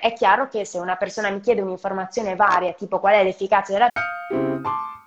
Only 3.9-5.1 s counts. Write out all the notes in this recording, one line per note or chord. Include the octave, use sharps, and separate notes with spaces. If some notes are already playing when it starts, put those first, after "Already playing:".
F5 D#6 F6 G6 C#7
C#3 C4 E4 G4
A5 C6 D6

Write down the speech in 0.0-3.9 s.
È chiaro che se una persona mi chiede un'informazione varia, tipo qual è l'efficacia della